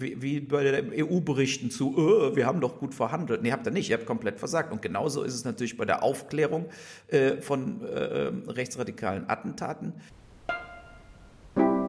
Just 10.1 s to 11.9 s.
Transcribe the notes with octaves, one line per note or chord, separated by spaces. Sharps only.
F5
G3 C4 E4 G4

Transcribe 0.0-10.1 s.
wie, wie bei den EU-Berichten zu, oh, wir haben doch gut verhandelt. Nee, habt ihr nicht, ihr habt komplett versagt. Und genauso ist es natürlich bei der Aufklärung äh, von äh, rechtsradikalen Attentaten.